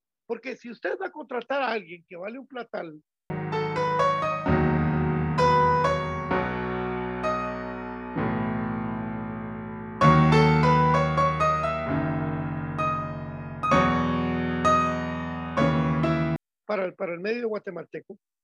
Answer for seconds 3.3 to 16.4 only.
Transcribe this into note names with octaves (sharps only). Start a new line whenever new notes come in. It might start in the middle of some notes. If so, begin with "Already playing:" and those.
Already playing: G#1 G#2 D#3 F#3
A4 A5
B4 B5
C#5 C#6
D#5 D#6
E1 D#2 D#3 F#3
B4 B5
C#5 C#6
B1 B2 F#3
D#5 D#6
B1 A2 E3
D#2 D#3 F#3 C#5 C#6
A4 A5
B4 B5
C#5 C#6
C#5 C#6
D#5 D#6
E5 E6
F#1 F#2 D#3
D#5 D#6
D#6
E2 B2 F#3 C#5 C#6
D#5 D#6
D#2 C#3 E3 C#5 C#6
E4 E5